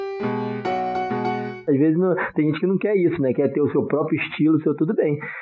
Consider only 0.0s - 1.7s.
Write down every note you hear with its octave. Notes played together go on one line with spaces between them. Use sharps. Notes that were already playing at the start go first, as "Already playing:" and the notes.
Already playing: G4
B2 G#3
B1 F#4 F#5
F#4 F#5
B2 G#3
F#4 F#5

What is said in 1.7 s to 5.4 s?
Às vezes não, tem gente que não quer isso, né? Quer ter o seu próprio estilo, seu tudo bem.